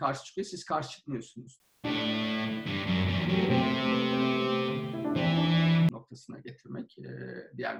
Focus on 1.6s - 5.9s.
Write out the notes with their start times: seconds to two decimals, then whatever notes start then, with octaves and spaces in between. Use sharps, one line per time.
1.84 A2 D4
2.67 G2
2.88 F#2
3.08 E2
3.20 F#3
3.27 F#2 G3
3.34 A3
3.42 B3
3.50 C3 C4
3.71 A3
3.92 B3
4.13 C4
4.34 A3
4.93 E4
5.04 D4
5.15 E3 C4
5.37 D4
5.57 E4